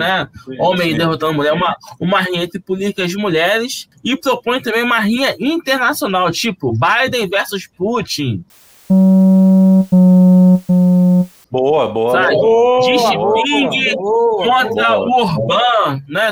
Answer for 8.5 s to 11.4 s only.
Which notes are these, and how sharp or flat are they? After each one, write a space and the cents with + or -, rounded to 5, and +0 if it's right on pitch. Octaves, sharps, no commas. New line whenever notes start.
F#3 +40
F#3 -20
F#3 -45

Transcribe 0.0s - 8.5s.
né? Sim, Homem sim. Mulher. Uma, uma rinha entre políticas de mulheres. E propõe também uma rinha internacional, tipo Biden versus Putin.